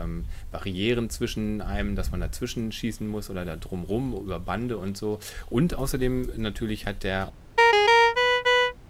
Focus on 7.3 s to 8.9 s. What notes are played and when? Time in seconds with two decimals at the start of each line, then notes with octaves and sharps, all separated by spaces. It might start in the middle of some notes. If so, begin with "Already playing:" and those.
7.58 A#4
7.73 G#4
7.87 A#4
8.17 B4
8.45 B4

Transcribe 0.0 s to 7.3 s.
ähm, Barrieren zwischen einem, dass man dazwischen schießen muss oder da drumrum über Bande und so. Und außerdem natürlich hat der